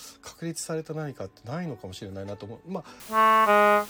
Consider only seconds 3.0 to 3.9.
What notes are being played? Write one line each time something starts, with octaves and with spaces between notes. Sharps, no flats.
A3
G#3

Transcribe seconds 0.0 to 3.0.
確立された何かってないのかもしれないなと思う。まあ